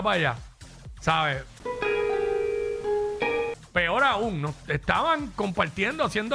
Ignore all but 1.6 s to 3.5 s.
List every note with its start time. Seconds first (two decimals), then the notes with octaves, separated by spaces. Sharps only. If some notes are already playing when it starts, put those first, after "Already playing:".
1.65 B4
1.82 G#4 A#4
2.09 G4 G5
2.84 G#4
3.22 D4 A#4 G#5